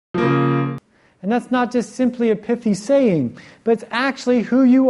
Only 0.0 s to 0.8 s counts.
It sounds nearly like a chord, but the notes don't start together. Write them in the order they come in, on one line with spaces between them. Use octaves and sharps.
F3 A#3 C#3